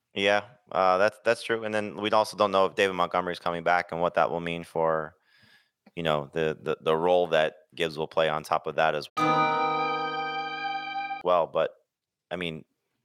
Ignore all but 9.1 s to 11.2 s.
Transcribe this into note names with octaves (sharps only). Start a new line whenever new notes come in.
D#3 B3 C4 G5 D#6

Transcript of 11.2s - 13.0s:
well. But I mean,